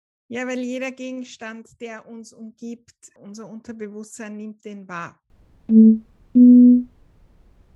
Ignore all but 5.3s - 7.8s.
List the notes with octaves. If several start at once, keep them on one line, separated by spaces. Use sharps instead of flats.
A3
B3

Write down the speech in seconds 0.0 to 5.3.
Ja, weil jeder Gegenstand, der uns umgibt, unser Unterbewusstsein nimmt den wahr.